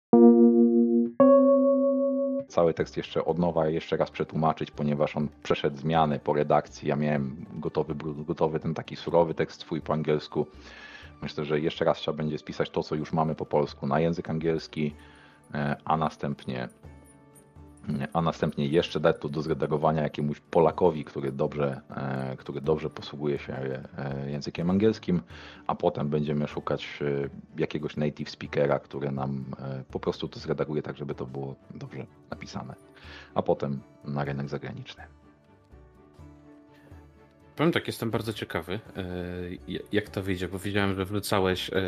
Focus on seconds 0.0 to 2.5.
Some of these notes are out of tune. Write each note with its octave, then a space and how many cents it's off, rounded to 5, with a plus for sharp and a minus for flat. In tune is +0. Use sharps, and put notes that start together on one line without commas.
A#3 +20 F4 +0
C4 -20 C#5 +0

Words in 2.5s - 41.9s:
cały tekst jeszcze od nowa jeszcze raz przetłumaczyć, ponieważ on przeszedł zmiany po redakcji. Ja miałem gotowy, gotowy ten taki surowy tekst swój po angielsku. Myślę, że jeszcze raz trzeba będzie spisać to, co już mamy po polsku na język angielski, e, a następnie a następnie jeszcze dać to do zredagowania jakiemuś Polakowi, który dobrze, e, który dobrze posługuje się e, językiem angielskim, a potem będziemy szukać e, jakiegoś native speakera, który nam po prostu to zredaguje tak, żeby to było dobrze napisane, a potem na rynek zagraniczny. Powiem tak, jestem bardzo ciekawy, jak to wyjdzie, bo widziałem, że wrzucałeś